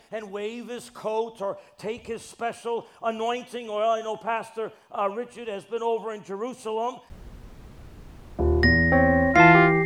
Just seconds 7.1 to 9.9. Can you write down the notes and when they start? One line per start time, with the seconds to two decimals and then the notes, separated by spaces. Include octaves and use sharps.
8.39 D#1
8.63 E2 A#6
8.92 C4 C#5
9.36 E3 F4 F5 A5 C7
9.55 G4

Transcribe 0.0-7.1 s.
and wave his coat or take his special anointing oil. I know Pastor uh, Richard has been over in Jerusalem,